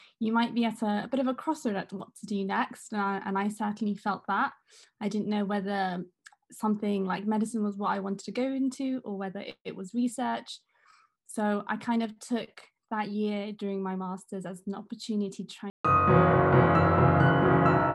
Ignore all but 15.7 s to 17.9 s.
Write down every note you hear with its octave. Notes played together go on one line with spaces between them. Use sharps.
F#1 D#6
E2 C#3 F#3
F#1
E2 C#3 F#3
F#1 E6
E2 C#3 F#3
F#1 F#6
E2 C#3 F#3
B1 E6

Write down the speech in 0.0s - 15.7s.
you might be at a, a bit of a crossroad at what to do next. And I, and I certainly felt that. I didn't know whether something like medicine was what I wanted to go into or whether it, it was research. So I kind of took that year during my master's as an opportunity to try